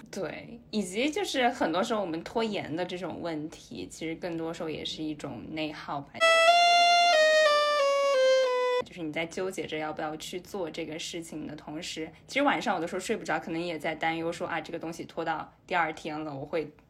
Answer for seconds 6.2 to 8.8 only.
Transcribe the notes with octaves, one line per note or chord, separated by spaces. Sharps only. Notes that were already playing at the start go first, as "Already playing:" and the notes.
Already playing: E5
F5
D#5
D5
C#5
C5
B4